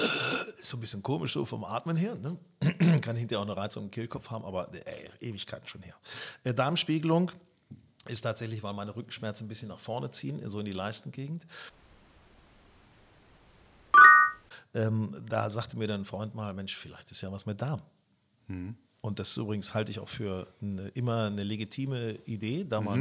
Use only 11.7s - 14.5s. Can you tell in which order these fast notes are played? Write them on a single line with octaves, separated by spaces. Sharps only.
D6 F#6 D#6 A#6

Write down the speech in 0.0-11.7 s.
so ein bisschen komisch so vom Atmen her. Ne? Kann hinterher auch eine Reizung im Kehlkopf haben, aber ey, Ewigkeiten schon her. Äh, Darmspiegelung ist tatsächlich, weil meine Rückenschmerzen ein bisschen nach vorne ziehen, so in die Leistengegend.